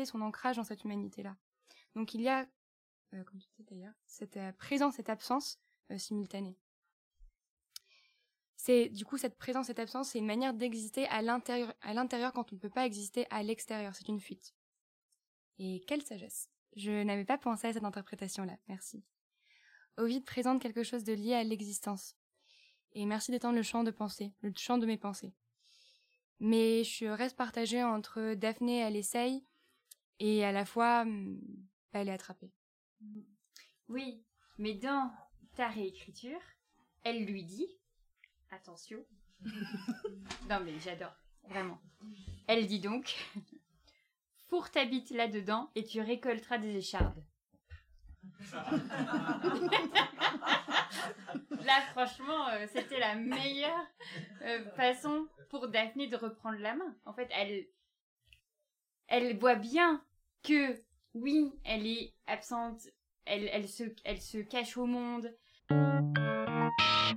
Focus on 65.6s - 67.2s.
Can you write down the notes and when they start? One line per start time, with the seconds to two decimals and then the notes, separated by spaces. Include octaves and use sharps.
65.71 D3 C#4
66.16 A3 C#5 G6
66.47 D#3 A#3
66.61 A#5
66.79 A2 D#5 E6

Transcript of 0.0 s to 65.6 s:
son ancrage dans cette humanité-là. Donc il y a, euh, comme tu disais d'ailleurs, cette euh, présence, cette absence euh, simultanée. C'est du coup cette présence, cette absence, c'est une manière d'exister à l'intérieur, à l'intérieur quand on ne peut pas exister à l'extérieur. C'est une fuite. Et quelle sagesse Je n'avais pas pensé à cette interprétation-là. Merci. Ovid présente quelque chose de lié à l'existence, et merci d'étendre le champ de pensée, le champ de mes pensées. Mais je reste partagée entre Daphné, elle essaye, et à la fois, hmm, elle est attrapée. Oui, mais dans ta réécriture, elle lui dit, attention, non mais j'adore, vraiment. Elle dit donc, fourre ta bite là-dedans et tu récolteras des échardes. Là, franchement, euh, c'était la meilleure euh, façon pour Daphné de reprendre la main. En fait, elle, elle voit bien que, oui, elle est absente, elle, elle se, elle se cache au monde,